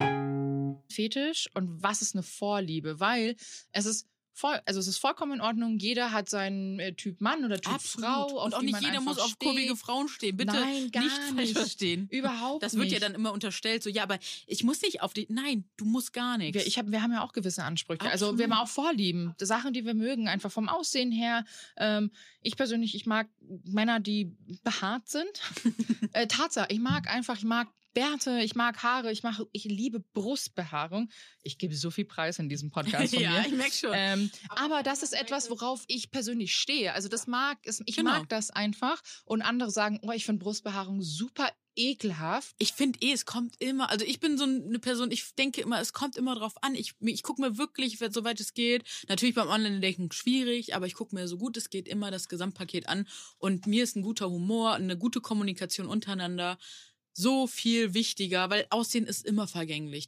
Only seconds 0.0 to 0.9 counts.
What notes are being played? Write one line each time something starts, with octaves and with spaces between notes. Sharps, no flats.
C#3 G#4 G5 G#5